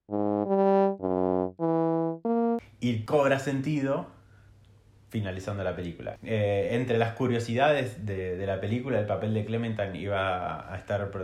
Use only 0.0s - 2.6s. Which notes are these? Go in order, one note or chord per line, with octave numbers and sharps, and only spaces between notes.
G#2
G3
F#2
E3
A#3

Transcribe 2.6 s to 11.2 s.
y cobra sentido finalizando la película. Eh, entre las curiosidades de, de la película, el papel de Clementine iba a estar,